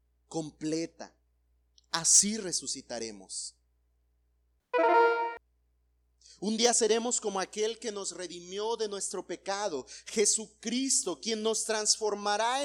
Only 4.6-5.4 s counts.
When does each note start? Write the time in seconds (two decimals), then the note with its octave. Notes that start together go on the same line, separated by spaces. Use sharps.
4.73 B4
4.78 E4
4.83 A#4
4.88 F4
4.93 A#4